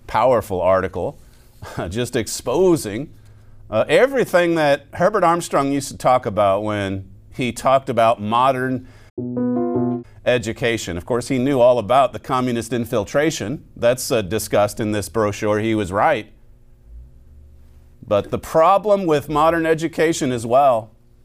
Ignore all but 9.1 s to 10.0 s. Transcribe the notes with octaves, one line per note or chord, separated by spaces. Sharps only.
B2
B3
F4
B2